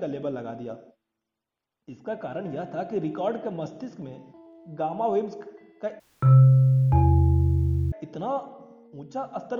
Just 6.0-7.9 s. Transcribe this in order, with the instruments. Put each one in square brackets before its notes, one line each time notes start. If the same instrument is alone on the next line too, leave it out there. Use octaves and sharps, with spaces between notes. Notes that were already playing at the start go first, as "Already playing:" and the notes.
[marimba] C3
E2